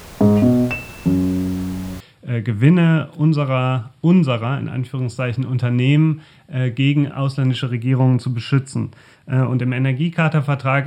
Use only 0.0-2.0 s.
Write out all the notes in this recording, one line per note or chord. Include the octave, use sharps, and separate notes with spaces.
G#2
B2
E7
F#2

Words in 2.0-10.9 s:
äh, Gewinne unserer, unserer, in Anführungszeichen, Unternehmen äh, gegen ausländische Regierungen zu beschützen. Äh, und im Energiecharta-Vertrag